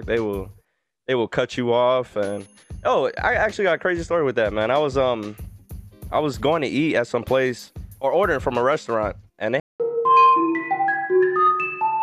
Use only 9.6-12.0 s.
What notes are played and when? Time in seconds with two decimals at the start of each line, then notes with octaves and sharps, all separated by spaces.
9.80 A#4
10.05 C6
10.17 D#7
10.36 E4
10.55 B6
10.71 G5
10.88 G#6
11.10 F#4
11.23 A6
11.36 D#6
11.60 E7
11.81 A5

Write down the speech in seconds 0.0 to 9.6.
They will, they will cut you off. And oh, I actually got a crazy story with that, man. I was um, I was going to eat at some place or ordering from a restaurant, and they